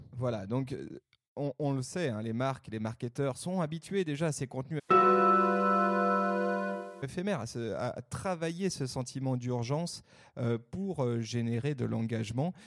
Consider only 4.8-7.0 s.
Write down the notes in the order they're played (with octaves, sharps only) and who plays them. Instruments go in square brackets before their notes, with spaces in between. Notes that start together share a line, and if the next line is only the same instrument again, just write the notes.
[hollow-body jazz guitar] G3 F#4 [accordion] F4 B4 [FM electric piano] E6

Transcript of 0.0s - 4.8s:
Voilà, donc euh, on, on le sait, hein, les marques, les marketeurs sont habitués déjà à ces contenus